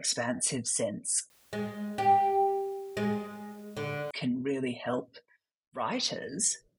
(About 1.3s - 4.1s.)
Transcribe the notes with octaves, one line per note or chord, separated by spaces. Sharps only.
G#3
G4
G#3
D3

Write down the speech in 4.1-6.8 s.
can really help writers